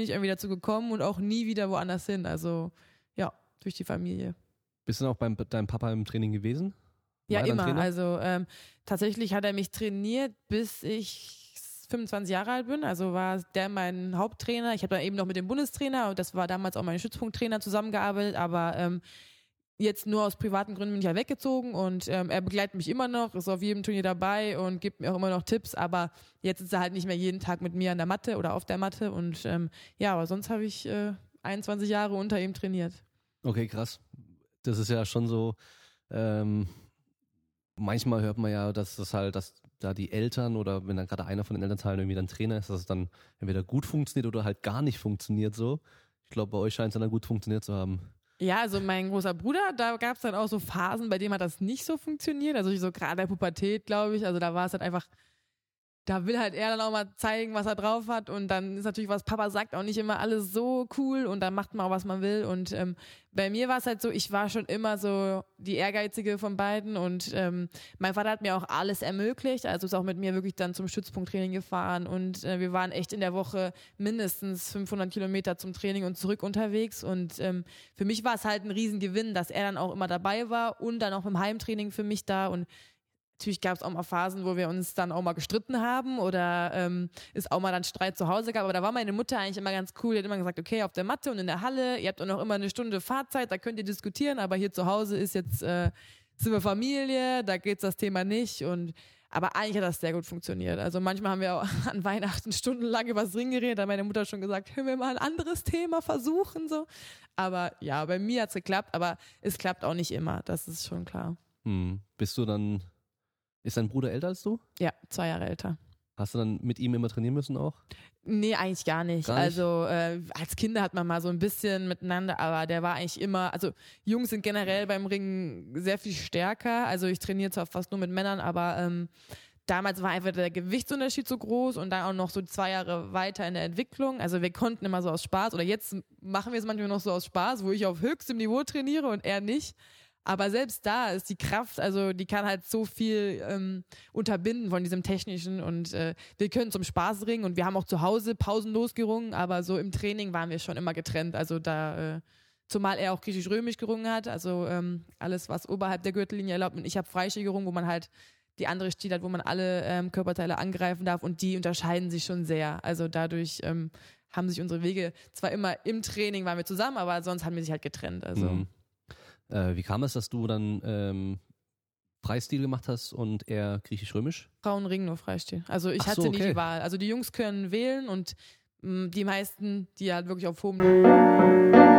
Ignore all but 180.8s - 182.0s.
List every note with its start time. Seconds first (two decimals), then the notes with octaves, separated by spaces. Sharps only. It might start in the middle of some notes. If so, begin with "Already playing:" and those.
Already playing: F#3
181.04 A#3 D4
181.39 F#3
181.73 A#3 D4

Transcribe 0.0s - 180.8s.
ich irgendwie dazu gekommen und auch nie wieder woanders hin. Also ja, durch die Familie. Bist du auch beim deinem Papa im Training gewesen? Ja, War dein immer. Trainer? Also ähm, tatsächlich hat er mich trainiert, bis ich 25 Jahre alt bin. Also war der mein Haupttrainer. Ich habe dann eben noch mit dem Bundestrainer und das war damals auch mein Stützpunkttrainer zusammengearbeitet, aber ähm, jetzt nur aus privaten Gründen bin ich ja weggezogen und ähm, er begleitet mich immer noch, ist auf jedem Turnier dabei und gibt mir auch immer noch Tipps, aber jetzt ist er halt nicht mehr jeden Tag mit mir an der Matte oder auf der Matte und ähm, ja, aber sonst habe ich äh, 21 Jahre unter ihm trainiert. Okay, krass. Das ist ja schon so, ähm, manchmal hört man ja, dass das halt, dass da die Eltern oder wenn dann gerade einer von den Elternteilen irgendwie dann Trainer ist, dass es dann entweder gut funktioniert oder halt gar nicht funktioniert so. Ich glaube, bei euch scheint es dann gut funktioniert zu haben. Ja, also mein großer Bruder, da gab es dann auch so Phasen, bei dem hat das nicht so funktioniert. Also so gerade der Pubertät, glaube ich. Also da war es halt einfach, da will halt er dann auch mal zeigen, was er drauf hat. Und dann ist natürlich, was Papa sagt, auch nicht immer alles so cool. Und dann macht man auch, was man will. Und ähm, bei mir war es halt so, ich war schon immer so die Ehrgeizige von beiden. Und ähm, mein Vater hat mir auch alles ermöglicht. Also ist auch mit mir wirklich dann zum Stützpunkttraining gefahren. Und äh, wir waren echt in der Woche mindestens 500 Kilometer zum Training und zurück unterwegs. Und ähm, für mich war es halt ein Riesengewinn, dass er dann auch immer dabei war und dann auch im Heimtraining für mich da. Und Natürlich gab es auch mal Phasen, wo wir uns dann auch mal gestritten haben oder ähm, es auch mal dann Streit zu Hause gab. Aber da war meine Mutter eigentlich immer ganz cool. Die hat immer gesagt, okay, auf der Matte und in der Halle, ihr habt auch noch immer eine Stunde Fahrzeit, da könnt ihr diskutieren, aber hier zu Hause ist jetzt äh, sind wir Familie, da geht's das Thema nicht und aber eigentlich hat das sehr gut funktioniert. Also manchmal haben wir auch an Weihnachten stundenlang über das Ring geredet, da hat meine Mutter schon gesagt, können wir mal ein anderes Thema versuchen so. Aber ja, bei mir hat's geklappt, aber es klappt auch nicht immer, das ist schon klar. Hm. Bist du dann, ist dein Bruder älter als du? Ja, zwei Jahre älter. Hast du dann mit ihm immer trainieren müssen auch? Nee, eigentlich gar nicht. Gar nicht? Also äh, als Kinder hat man mal so ein bisschen miteinander, aber der war eigentlich immer, also Jungs sind generell beim Ringen sehr viel stärker. Also ich trainiere zwar fast nur mit Männern, aber ähm, damals war einfach der Gewichtsunterschied so groß und dann auch noch so zwei Jahre weiter in der Entwicklung. Also wir konnten immer so aus Spaß oder jetzt machen wir es manchmal noch so aus Spaß, wo ich auf höchstem Niveau trainiere und er nicht. Aber selbst da ist die Kraft, also die kann halt so viel ähm, unterbinden von diesem technischen und äh, wir können zum Spaß ringen und wir haben auch zu Hause pausenlos gerungen, aber so im Training waren wir schon immer getrennt. Also da, äh, zumal er auch griechisch-römisch gerungen hat, also ähm, alles, was oberhalb der Gürtellinie erlaubt und ich habe Freistil gerungen, wo man halt die andere Stil hat, wo man alle ähm, Körperteile angreifen darf und die unterscheiden sich schon sehr. Also dadurch ähm, haben sich unsere Wege zwar immer im Training waren wir zusammen, aber sonst haben wir sich halt getrennt. Also Mhm. Äh, wie kam es, dass du dann ähm, Freistil gemacht hast und er griechisch-römisch? Frauen ringen nur Freistil. Also ich Ach hatte so, nicht okay. die Wahl. Also die Jungs können wählen und mh, die meisten, die halt wirklich auf hohem